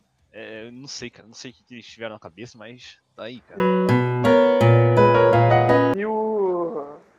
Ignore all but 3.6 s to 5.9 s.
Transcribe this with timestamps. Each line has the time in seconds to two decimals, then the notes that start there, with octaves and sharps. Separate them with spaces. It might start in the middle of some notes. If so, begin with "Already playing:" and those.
Already playing: F#3 B4
3.89 B2
4.24 B3 A#4 C#5
4.61 A#2
4.97 G#3 B4
5.14 A#4 C#5
5.32 A#2 C#5 F5
5.50 D#5 F#5
5.69 C#4 B4 D#5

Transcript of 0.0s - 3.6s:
É, eu não sei, cara. Não sei o que eles tiveram na cabeça, mas tá aí, cara.